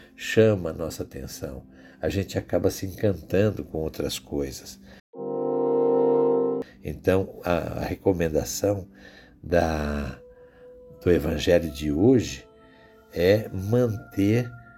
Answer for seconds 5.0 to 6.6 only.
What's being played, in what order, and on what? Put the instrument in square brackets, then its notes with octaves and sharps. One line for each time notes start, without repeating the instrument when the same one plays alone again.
[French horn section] D3 G3 C4 F4 A#4